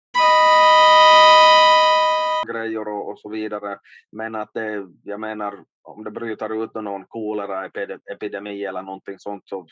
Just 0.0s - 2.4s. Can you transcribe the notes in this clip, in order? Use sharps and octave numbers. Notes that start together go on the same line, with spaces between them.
D#5 B5